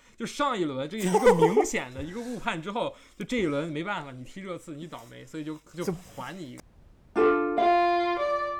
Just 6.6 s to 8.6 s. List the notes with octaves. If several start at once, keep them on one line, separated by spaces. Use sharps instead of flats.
D4 F4 A4
F4 F5
D5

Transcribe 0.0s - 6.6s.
就上一轮这一个明显的一个误判之后，就这一轮没办法，你踢热刺你倒霉，所以就就就还你一个。